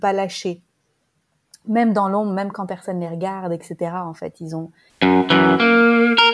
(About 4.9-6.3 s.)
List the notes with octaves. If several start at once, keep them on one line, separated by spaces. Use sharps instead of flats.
F#2
F#2 E3
A#3
A#4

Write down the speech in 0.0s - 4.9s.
pas lâcher. Même dans l'ombre, même quand personne les regarde, etc. En fait, ils ont,